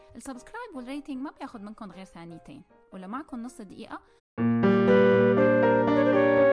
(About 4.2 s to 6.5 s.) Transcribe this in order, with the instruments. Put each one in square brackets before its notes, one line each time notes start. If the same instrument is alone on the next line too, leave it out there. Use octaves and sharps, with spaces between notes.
[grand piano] A#2
G3
[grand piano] G3 [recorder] B4
[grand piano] A#2
[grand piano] D4 [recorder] C5
[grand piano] A#4
[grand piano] D4 [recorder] D5
[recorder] C#5
C5
[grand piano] G4 [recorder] C#5
[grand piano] C#4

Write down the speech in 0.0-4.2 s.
ال subscribe وال rating ما بياخد منكم غير ثانيتين. ولو معكم نص دقيقة